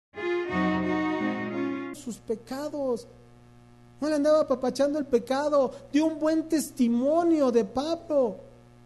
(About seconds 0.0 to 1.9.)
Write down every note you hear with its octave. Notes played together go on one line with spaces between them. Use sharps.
F4 G#4
F2 C3 F#3 C4 D#4 F#4
D#4 F#4
A#2 G#3 C4
C#4 F4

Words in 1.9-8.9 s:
sus pecados. No le andaba apapachando el pecado. Dio un buen testimonio de Pablo.